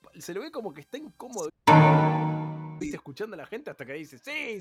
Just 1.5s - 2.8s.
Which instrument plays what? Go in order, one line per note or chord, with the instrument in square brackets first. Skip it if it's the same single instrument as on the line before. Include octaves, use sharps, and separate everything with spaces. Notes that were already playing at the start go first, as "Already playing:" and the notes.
[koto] D#3 F#3 A#3 A4 B4